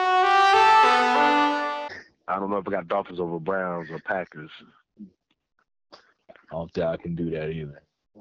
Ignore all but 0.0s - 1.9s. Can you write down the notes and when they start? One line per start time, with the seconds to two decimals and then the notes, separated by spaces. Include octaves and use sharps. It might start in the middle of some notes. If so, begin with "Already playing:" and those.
Already playing: F#4
0.23 G4
0.53 A4
0.84 B3
1.15 D4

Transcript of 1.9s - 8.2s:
I don't know if we got Dolphins over Browns or Packers. I don't think I can do that either.